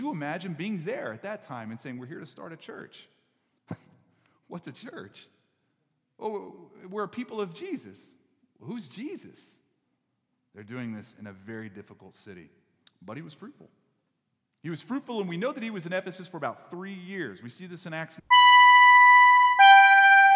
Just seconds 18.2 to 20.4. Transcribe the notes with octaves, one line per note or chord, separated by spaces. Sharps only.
B5
G5